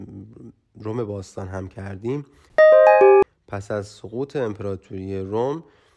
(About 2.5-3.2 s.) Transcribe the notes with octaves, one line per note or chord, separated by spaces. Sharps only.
D#5
C5
G#5
G4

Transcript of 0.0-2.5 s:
روم باستان هم کردیم